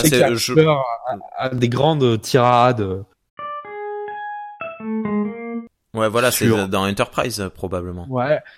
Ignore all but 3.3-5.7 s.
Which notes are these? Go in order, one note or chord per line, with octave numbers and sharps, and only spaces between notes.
D5
G#4
G#5
E5
A3
G#3
A#3